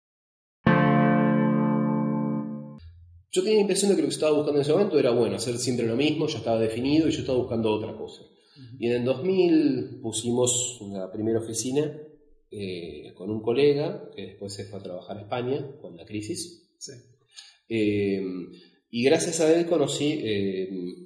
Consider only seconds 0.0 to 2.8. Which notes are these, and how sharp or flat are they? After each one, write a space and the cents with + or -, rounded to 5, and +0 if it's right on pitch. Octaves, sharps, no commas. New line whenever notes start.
D3 -25 F3 +5 A3 +0